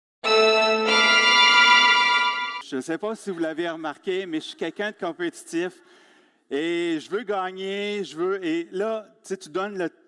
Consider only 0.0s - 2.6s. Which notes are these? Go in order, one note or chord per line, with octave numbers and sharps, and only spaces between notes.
A3 E6
B5 D6 F6 C7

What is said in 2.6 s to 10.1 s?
Je ne sais pas si vous l'avez remarqué, mais je suis quelqu'un de compétitif. Et je veux gagner, je veux. Et là, tu tu donnes